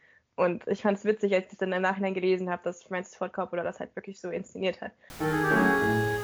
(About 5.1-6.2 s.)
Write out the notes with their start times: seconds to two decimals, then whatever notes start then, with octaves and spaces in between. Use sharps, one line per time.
5.20 D#3 A4
5.31 G#4
5.43 G4
5.51 F#3 A3 C#4 G#4
5.81 A2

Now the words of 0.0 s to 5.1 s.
Und ich fand es witzig, als ich das dann im Nachhinein gelesen habe, dass Francis Ford Coppola das halt wirklich so inszeniert hat.